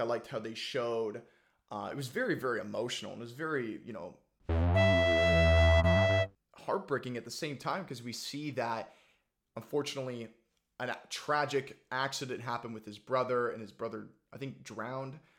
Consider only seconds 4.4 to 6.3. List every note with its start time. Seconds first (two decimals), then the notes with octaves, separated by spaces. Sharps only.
4.49 E2
4.62 F2
4.74 G2 E5
4.93 F2
5.12 E2
5.22 F2
5.32 E2
5.84 F2 E5
5.96 G2
6.09 G2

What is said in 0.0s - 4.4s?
I liked how they showed. Uh, it was very very emotional and it was very you know